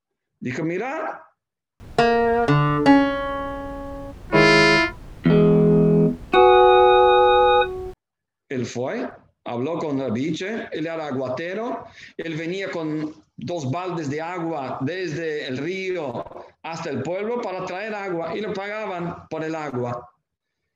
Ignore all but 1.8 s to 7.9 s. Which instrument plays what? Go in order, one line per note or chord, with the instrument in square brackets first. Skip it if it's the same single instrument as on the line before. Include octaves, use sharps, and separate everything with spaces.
[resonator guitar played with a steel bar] A#3
D3
C#4
[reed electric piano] D#3 G#3 C#5 [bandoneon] E4 [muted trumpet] F4 [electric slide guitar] G#4
[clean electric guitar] E2 G#3
[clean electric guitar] F#4 [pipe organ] B4 G#5 D#6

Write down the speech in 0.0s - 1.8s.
Dijo, mira,